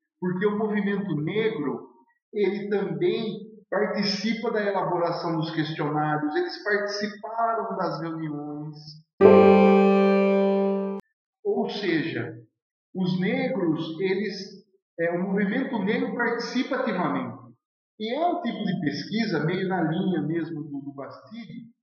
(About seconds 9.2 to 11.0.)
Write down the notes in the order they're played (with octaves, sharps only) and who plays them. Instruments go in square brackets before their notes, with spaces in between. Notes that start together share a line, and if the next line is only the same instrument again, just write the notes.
[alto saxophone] G3 [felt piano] G4 A4 C5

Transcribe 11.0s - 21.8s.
Ou seja, os negros, eles, é, o movimento negro participa ativamente. E é um tipo de pesquisa, meio na linha mesmo do, do